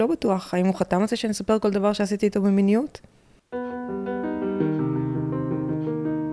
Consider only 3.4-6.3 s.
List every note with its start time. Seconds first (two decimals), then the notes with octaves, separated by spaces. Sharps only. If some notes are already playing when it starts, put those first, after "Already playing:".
3.52 B3
3.70 B3
3.89 G3
4.06 B3
4.23 D#4
4.42 G3
4.60 D#3
4.79 C3
4.96 C3
5.15 D#3
5.32 C4
5.51 D#3
5.69 D#3
5.87 A#3
6.05 D#4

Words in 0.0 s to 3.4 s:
לא בטוח. האם הוא חתם על זה שאני אספר כל דבר שעשיתי איתו במיניות?